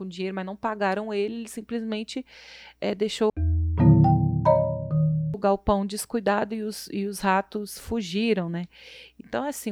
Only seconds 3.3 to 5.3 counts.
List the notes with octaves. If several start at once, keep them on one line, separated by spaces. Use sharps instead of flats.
E2
A#2 D3 D#3 F#3 B3 E4
G5
C#5 D#5 A#5 B5
D#3